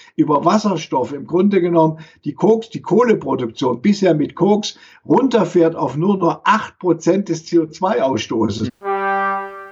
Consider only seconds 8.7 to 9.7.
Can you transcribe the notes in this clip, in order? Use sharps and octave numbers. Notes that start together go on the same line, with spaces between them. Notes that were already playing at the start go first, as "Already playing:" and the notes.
G3 G4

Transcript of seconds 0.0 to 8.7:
über Wasserstoff im Grunde genommen die Koks, die Kohleproduktion bisher mit Koks runterfährt auf nur noch acht Prozent des CO2-Ausstoßes.